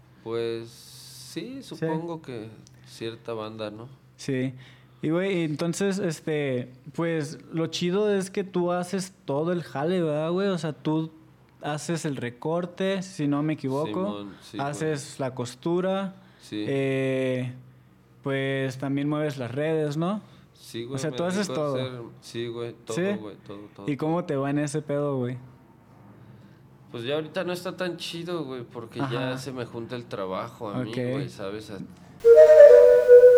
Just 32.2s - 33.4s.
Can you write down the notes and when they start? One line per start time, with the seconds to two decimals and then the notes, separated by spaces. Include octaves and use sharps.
32.25 A#4
32.36 D#5
32.46 D#5
32.57 D5
32.68 B4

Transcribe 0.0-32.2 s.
Pues sí, supongo que cierta banda, ¿no? Sí. Y güey, entonces, este, pues lo chido es que tú haces todo el jale, ¿verdad, güey? O sea, tú haces el recorte, si no me equivoco. Simón, sí, haces la costura. Sí. eh, pues también mueves las redes, ¿no? Sí, güey. o sea, tú haces todo. hacer- Sí, güey, todo, ¿Sí? güey, todo, todo. ¿Y cómo te va en ese pedo, güey? Pues ya ahorita no está tan chido, güey, porque Ajá. ya se me junta el trabajo a mí, güey, ¿sabes?